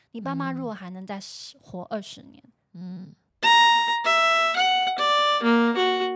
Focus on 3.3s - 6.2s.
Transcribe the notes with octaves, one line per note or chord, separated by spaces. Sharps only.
A#5
E5
F#5
D5
A#3
F#4